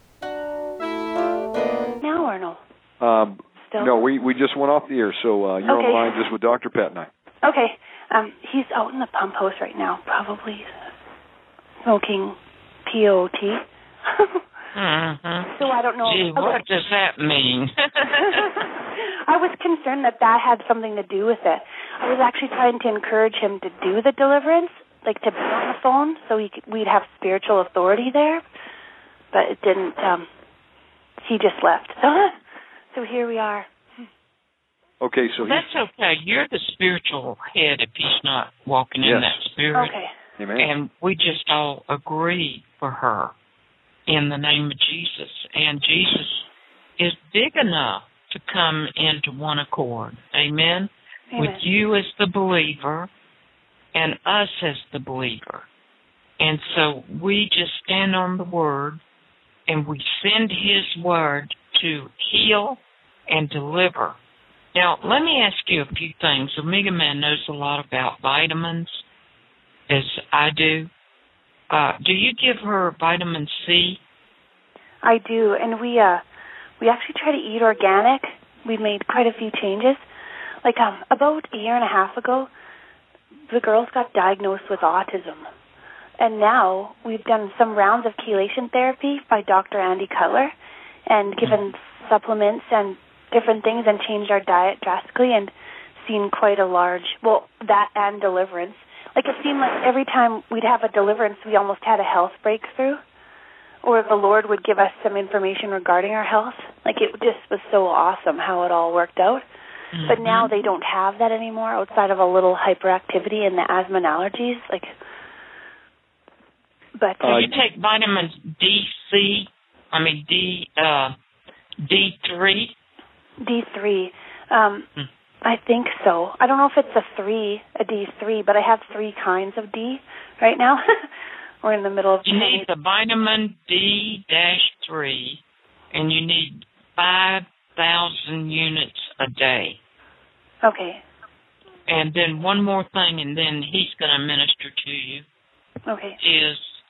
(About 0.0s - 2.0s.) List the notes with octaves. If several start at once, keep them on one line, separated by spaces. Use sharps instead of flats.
D4 F#4 F#5 A#5
A3 E4 E5
D4 F4 G4
A#2 D3 A#3 B3 D4 B4 D#5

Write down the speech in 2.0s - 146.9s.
now or no? Um, Still? no, we we just went off the air, so uh, you're Okay. on line just with Dr. Pat and I. Okay. Um, he's out in the pump house right now, probably smoking POT. Mm-hmm. So I don't know. Gee, what does that mean? I was concerned that that had something to do with it. I was actually trying to encourage him to do the deliverance, like to be on the phone, so he could, we'd have spiritual authority there. But it didn't. um He just left. So, so here we are. Okay, so well, that's okay. You're the spiritual head if he's not walking yes. in that spirit. Okay. Amen. And we just all agree for her in the name of Jesus. And Jesus is big enough to come into one accord. Amen. Amen. With you as the believer and us as the believer. And so we just stand on the word and we send his word to heal and deliver. Now, let me ask you a few things. Omega Man knows a lot about vitamins, as I do. Uh, do you give her vitamin C? I do, and we uh we actually try to eat organic. We've made quite a few changes. Like um about a year and a half ago, the girls got diagnosed with autism. And now we've done some rounds of chelation therapy by Dr. Andy Cutler and given supplements and different things and changed our diet drastically and seen quite a large well that and deliverance. Like it seemed like every time we'd have a deliverance we almost had a health breakthrough or the Lord would give us some information regarding our health. Like it just was so awesome how it all worked out. Mm-hmm. But now they don't have that anymore outside of a little hyperactivity and the asthma and allergies. Like, but So you take vitamins D, C, I mean D, uh, D three. D three, um, Hmm. I think so. I don't know if it's a three, a D three, but I have three kinds of D right now. We're in the middle of You need the vitamin D dash three, and you need five thousand units a day. Okay. And then one more thing, and then he's going to minister to you. Okay. Is